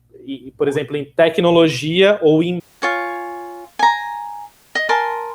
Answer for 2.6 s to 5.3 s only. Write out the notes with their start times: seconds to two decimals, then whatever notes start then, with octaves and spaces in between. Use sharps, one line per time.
2.82 F4 C#5 G#5
3.79 G#5 A#5
4.75 D#5
4.89 A#4 G#5 A5 C6